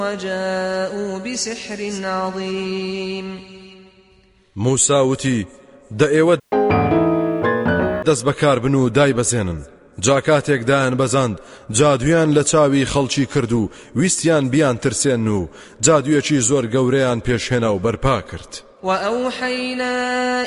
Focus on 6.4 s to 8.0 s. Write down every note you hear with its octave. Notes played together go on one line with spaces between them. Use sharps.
G#3 C4 G#4 C5 G5
A1 E2 G#2 D3 D#6 D7
E3 A3 D#4 E4
A#2 A3 B4 C6 G#6 A6
F2 A3 D5 F#6
B1 D#5